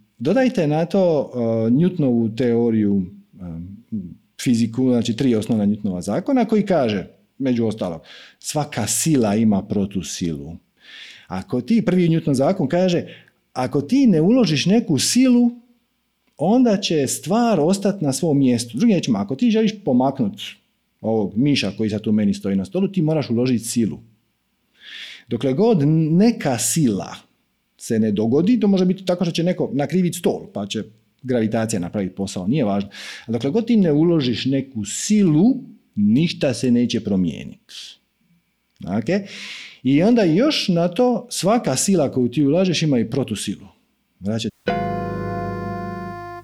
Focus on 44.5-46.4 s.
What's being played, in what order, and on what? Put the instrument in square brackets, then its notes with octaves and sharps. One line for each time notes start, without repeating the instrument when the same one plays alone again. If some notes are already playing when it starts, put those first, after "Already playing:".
[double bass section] G#1 [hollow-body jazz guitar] F#3 G#3 [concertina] F4 [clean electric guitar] B4 F5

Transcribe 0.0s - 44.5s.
Dodajte na to uh, Newtonovu teoriju um, fiziku, znači tri osnovna Newtonova zakona koji kaže, među ostalog, svaka sila ima protusilu. Ako ti, prvi Newton zakon kaže, ako ti ne uložiš neku silu, onda će stvar ostati na svom mjestu. Drugim riječima, ako ti želiš pomaknuti ovog miša koji sad tu meni stoji na stolu, ti moraš uložiti silu. Dokle god neka sila se ne dogodi, to može biti tako što će neko nakriviti stol, pa će gravitacija napraviti posao, nije važno. A dokle god ti ne uložiš neku silu, ništa se neće promijeniti. Okay? I onda još na to svaka sila koju ti ulažeš ima i protusilu. Vraća